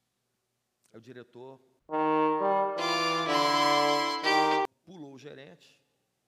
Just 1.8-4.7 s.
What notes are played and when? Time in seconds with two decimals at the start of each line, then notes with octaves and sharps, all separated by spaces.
1.91 D#3
2.40 G3
2.77 E3 F4 D6
3.27 D3 E4 C6
4.23 D#3 G4